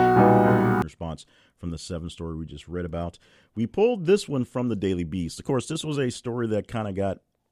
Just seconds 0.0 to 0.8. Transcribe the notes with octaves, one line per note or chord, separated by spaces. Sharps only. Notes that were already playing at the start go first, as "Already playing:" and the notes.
Already playing: B1 F#4
A#2 G3 B3 D#4
B1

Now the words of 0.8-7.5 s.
response from the seven story we just read about. We pulled this one from the Daily Beast. Of course, this was a story that kind of got